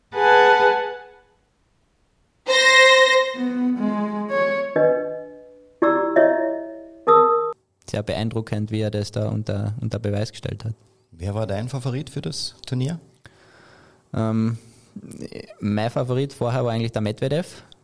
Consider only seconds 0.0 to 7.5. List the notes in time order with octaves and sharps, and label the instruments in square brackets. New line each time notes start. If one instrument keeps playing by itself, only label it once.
[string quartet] G#4 B4 F#5 G#5 A5
[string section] C5 A#6
[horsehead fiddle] B3
G#3
C#5
[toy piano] D4 B4 D#5
E4 G4 D5 A#5 D6 E6
E4 C#5 D#5 E5
G#4 A#4 A5 D#6 E6